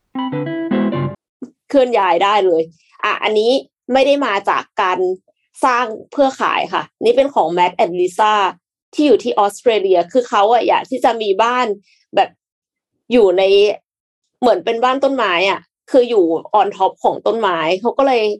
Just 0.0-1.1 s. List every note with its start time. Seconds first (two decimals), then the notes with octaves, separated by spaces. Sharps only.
0.15 C4 B5
0.32 D3 B4
0.46 E4
0.71 G#3 B3 E4 F#4 C5 E5
0.92 G2 C#3 F4 D5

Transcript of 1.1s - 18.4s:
เคลื่อนย้ายได้เลยอะอันนี้ไม่ได้มาจากการ สร้างเพื่อขายค่ะ นี่เป็นของ Matt and Lisa ที่อยู่ที่ออสเตรเลีย คือเขาอะอยากที่จะมีบ้านแบบอยู่ในเหมือนเป็นบ้านต้นไม้อะ คืออยู่ on top ของต้นไม้ เขาก็เลย